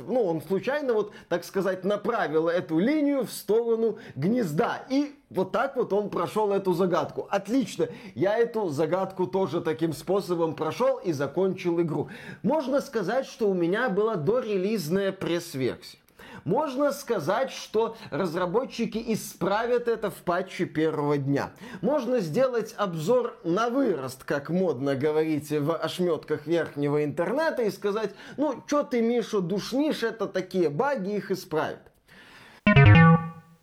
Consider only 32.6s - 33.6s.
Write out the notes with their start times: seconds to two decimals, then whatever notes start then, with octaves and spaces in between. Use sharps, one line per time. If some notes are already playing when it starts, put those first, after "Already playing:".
32.67 G#3
32.76 C#3
32.85 G#2
32.95 E3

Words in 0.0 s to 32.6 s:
Ну, он случайно, вот, так сказать, направил эту линию в сторону гнезда. И вот так вот он прошел эту загадку. Отлично. Я эту загадку тоже таким способом прошел и закончил игру. Можно сказать, что у меня была дорелизная пресс-версия. Можно сказать, что разработчики исправят это в патче первого дня. Можно сделать обзор на вырост, как модно говорить в ошметках верхнего интернета, и сказать, ну, что ты, Миша, душнишь, это такие баги, их исправят.